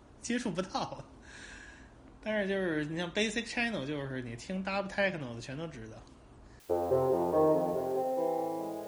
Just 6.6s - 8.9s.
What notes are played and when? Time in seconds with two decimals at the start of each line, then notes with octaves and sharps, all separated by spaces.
6.70 F2
6.91 C3
7.11 F2
7.32 D#3
7.53 F2
7.74 C3
7.96 C4
8.16 E3
8.38 A2
8.58 G#3